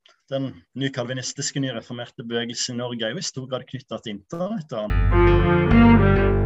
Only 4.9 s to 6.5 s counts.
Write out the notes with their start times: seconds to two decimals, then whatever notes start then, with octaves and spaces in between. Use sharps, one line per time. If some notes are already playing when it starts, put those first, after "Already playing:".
Already playing: G1 F2
5.12 F3
5.27 D3
5.42 F3
5.70 G1 A#3
6.00 G3
6.15 G1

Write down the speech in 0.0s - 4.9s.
den nykalvinistiske, nyreformerte bevegelsen i Norge er jo i stor grad knytta til internett, og